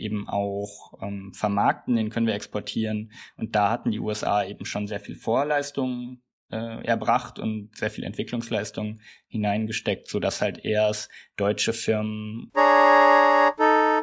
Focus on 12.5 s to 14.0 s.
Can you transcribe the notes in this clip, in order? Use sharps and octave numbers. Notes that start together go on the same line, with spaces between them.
D4 G#4 C#5 A#5
D#4 A4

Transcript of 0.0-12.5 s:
eben auch ähm, vermarkten, den können wir exportieren. Und da hatten die USA eben schon sehr viel Vorleistungen äh, erbracht und sehr viel Entwicklungsleistung hineingesteckt, so dass halt erst deutsche Firmen